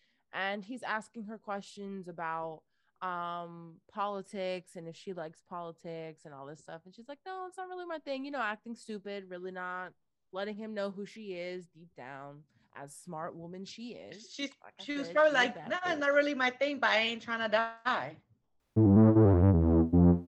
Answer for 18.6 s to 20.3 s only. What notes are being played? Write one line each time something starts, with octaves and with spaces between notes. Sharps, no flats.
A2
G2
A2
A2
G2
F2
G2
E2
F2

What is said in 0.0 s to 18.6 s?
And he's asking her questions about um politics and if she likes politics and all this stuff. And she's like, No, it's not really my thing. You know, acting stupid, really not letting him know who she is deep down, as smart woman she is. She's Like she was said, probably like, no, bitch." not really my thing, but I ain't trying to die.